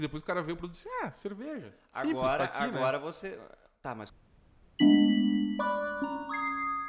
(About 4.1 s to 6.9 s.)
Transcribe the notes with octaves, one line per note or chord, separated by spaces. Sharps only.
G#3 A3 B3 D4 B6 F#7
D5 B5 C#6 D6 F#6
C#4 A#5
C#6 D#6 G#6 C7